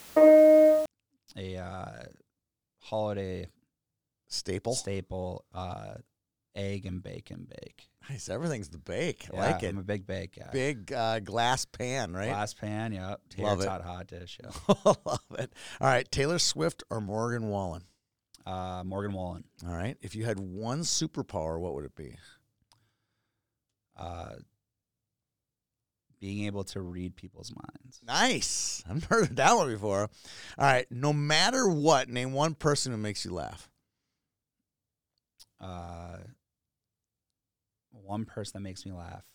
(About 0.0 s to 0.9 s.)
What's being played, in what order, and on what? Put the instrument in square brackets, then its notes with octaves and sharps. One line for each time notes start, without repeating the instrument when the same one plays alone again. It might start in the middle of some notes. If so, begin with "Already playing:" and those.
[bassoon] D#4